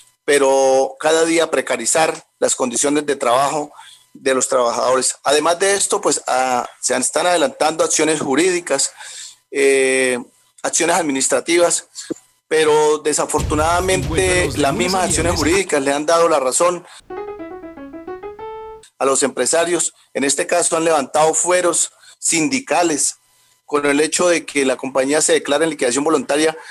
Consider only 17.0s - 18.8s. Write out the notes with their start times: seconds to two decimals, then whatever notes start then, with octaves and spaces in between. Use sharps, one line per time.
17.10 F#4
17.17 G#4
17.27 G#4
17.39 E4
17.50 F#4
17.63 E4
17.77 C#4
17.93 E4
18.07 F#4
18.23 G#4
18.39 A4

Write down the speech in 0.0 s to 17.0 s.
pero cada día precarizar las condiciones de trabajo de los trabajadores. Además de esto, pues ah, se están adelantando acciones jurídicas, acciones administrativas pero desafortunadamente las mismas acciones jurídicas le han dado la razón